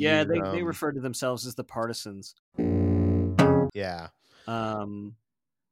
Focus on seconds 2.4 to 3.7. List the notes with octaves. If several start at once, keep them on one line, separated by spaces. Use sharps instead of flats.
A#1 F#2
F2 C#3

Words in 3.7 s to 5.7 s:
Yeah. Um,